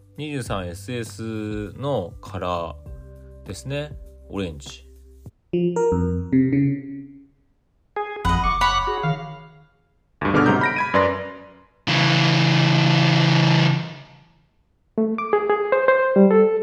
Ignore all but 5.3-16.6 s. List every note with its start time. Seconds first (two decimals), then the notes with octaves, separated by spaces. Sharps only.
5.53 F3
5.76 A#4
5.92 F2
6.33 C3
6.53 C#3
7.96 G#4
8.25 G#1 F2 D#5 F#5 B5
8.44 F#1 C#6 D6
8.61 C#5 F#5 B5 F#6
8.87 F#4 G#4
9.03 D#3 F5
10.21 D2 G2
10.33 G1 B2 D3 G#4 D6 F6
10.46 G#2 C3 F#3 A#5 G6
10.61 B5 A#6 D7
10.76 B5 G#6 D#7
10.94 F#2 B4 D5 C6 A#6
11.88 C#3 E3
14.98 A3
15.18 D6
15.33 G#4
15.50 G#4
15.72 C5
15.88 C5
16.16 G3
16.31 A4